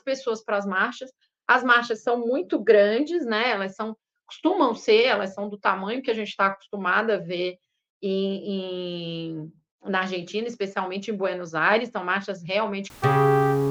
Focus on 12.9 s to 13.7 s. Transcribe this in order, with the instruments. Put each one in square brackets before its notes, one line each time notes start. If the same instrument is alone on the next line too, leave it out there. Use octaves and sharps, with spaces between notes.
[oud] C#3 [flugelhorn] G4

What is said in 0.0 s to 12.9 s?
pessoas para as marchas. As marchas são muito grandes, né? Elas são costumam ser, elas são do tamanho que a gente está acostumado a ver em, em, na Argentina, especialmente em Buenos Aires, são marchas realmente